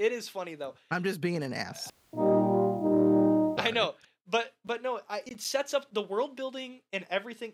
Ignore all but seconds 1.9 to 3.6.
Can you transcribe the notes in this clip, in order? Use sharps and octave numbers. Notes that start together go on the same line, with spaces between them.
A#2 G3 D#4
F4
A#2 G3 D#4